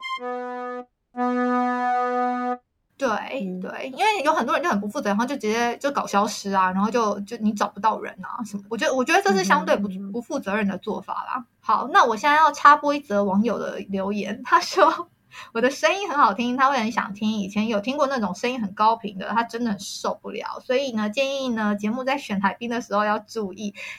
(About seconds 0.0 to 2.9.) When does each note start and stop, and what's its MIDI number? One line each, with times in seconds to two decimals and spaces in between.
0.01 0.17 84
0.19 0.80 59
1.17 2.53 59